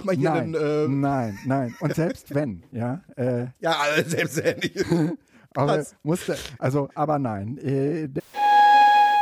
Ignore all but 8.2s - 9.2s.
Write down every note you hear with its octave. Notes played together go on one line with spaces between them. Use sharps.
G#5